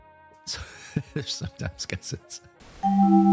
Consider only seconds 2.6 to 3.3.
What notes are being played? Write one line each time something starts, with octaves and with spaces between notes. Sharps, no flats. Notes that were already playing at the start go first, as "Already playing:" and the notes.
G3 G5
E4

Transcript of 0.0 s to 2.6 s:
So, they're sometimes cousins.